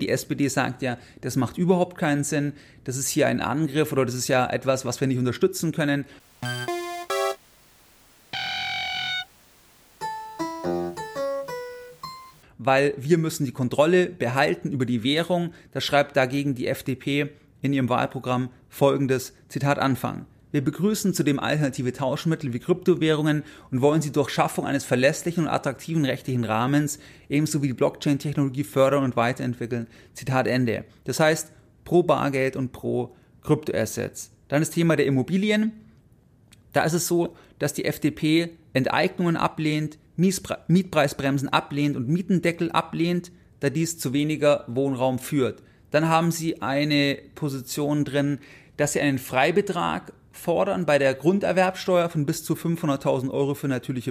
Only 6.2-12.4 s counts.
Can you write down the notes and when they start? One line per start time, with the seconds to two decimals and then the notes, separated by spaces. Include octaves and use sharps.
6.43 B2 G6
6.68 F4
7.10 G4 C#5 E5
8.34 F#5 G5
10.01 A4
10.39 E4
10.64 F2
10.97 A4
11.16 C#4
11.48 B4
12.04 C6